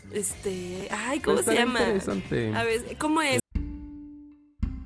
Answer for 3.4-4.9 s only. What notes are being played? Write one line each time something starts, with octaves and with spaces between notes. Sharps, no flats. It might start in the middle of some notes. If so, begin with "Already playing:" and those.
D4
C4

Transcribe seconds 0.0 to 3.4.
Este. Ay, ¿cómo Está se llama? interesante. A ver, ¿cómo es?